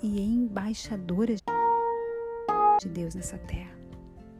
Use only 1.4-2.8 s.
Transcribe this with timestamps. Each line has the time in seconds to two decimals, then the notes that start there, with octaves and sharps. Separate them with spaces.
1.48 A#4
2.48 G#4